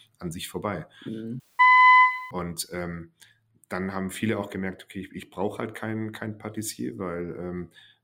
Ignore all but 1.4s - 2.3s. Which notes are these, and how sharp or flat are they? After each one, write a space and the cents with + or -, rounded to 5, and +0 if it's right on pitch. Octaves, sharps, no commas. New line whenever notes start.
B5 +35